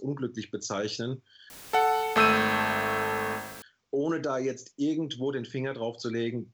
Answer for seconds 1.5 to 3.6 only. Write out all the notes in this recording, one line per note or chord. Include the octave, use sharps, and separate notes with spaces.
A4 F#5
G#1 A3 E6 G6 D#7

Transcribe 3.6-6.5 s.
ohne da jetzt irgendwo den Finger drauf zu legen.